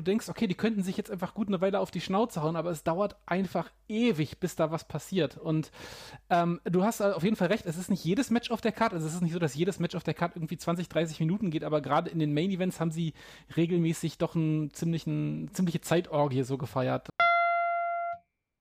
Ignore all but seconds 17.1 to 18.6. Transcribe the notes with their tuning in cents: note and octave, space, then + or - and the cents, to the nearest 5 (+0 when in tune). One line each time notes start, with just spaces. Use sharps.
F5 -25